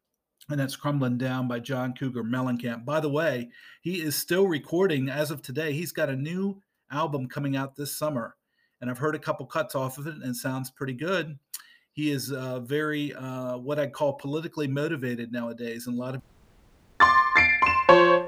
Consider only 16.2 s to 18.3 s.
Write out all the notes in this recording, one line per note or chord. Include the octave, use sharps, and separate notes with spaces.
C6 D6 A6
A6 C7 D7
C6 E7
F3 C5 C#5